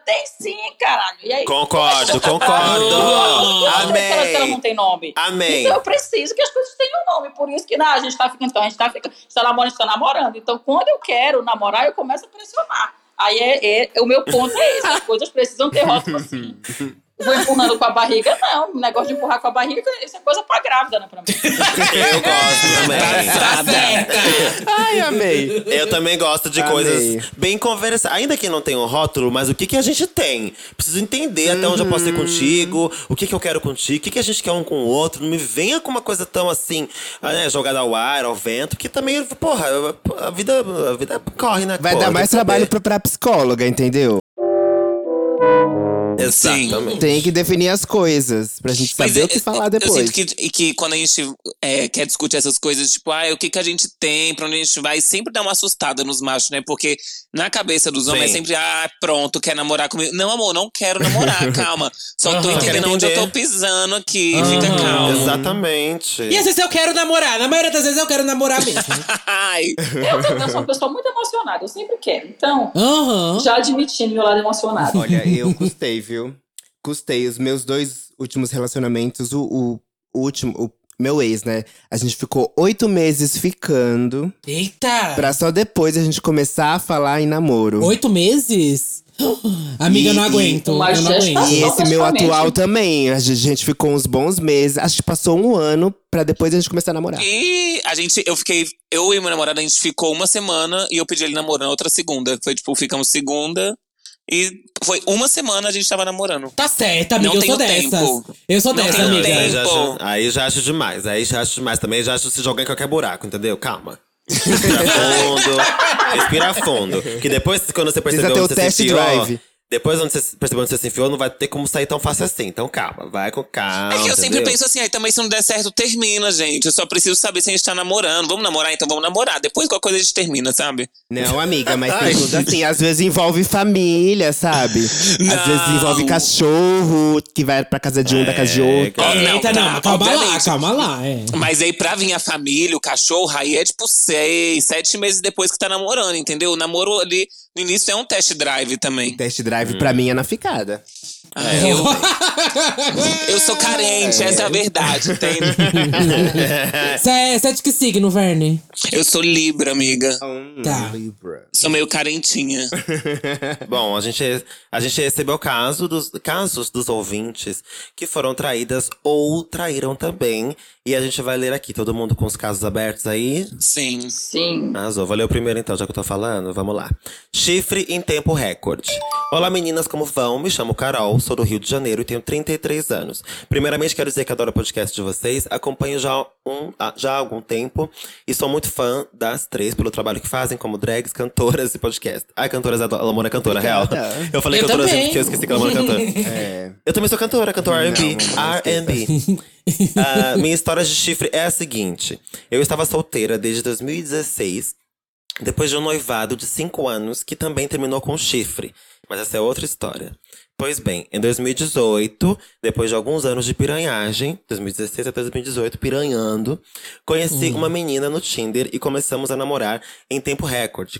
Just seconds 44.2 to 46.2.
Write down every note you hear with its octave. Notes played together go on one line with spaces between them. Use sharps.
F4 G4 D5
C4 E4 B4
D3 G#3 D#4 B4
G#2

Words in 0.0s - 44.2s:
Tem sim, caralho. E aí, Concordo, concordo. se ela- não Amém. tem nome. Amém. Então eu preciso que as coisas tenham nome. Por isso que não, a gente tá ficando, então, a gente tá ficando, a gente tá namorando, a gente tá namorando. Então, quando eu quero namorar, eu começo a pressionar. Aí é, é- o meu ponto é esse: as coisas precisam ter rótulo assim. Vou empurrando com a barriga, não. O negócio de empurrar com a barriga, isso é coisa pra grávida, né? Pra mim. Eu gosto também. Tá certa! Ai, amei. Eu também gosto de Amei. coisas bem conversadas. Ainda que não tenha um rótulo, mas o que, que a gente tem? Preciso entender até onde eu posso ir Uhum. contigo, o que, que eu quero contigo, o que, que a gente quer um com o outro. Não me venha com uma coisa tão assim, ah, né, jogada ao ar, ao vento, que também, porra, a vida, a vida corre, né? Vai Pô, dar mais trabalho pra, pra psicóloga, entendeu?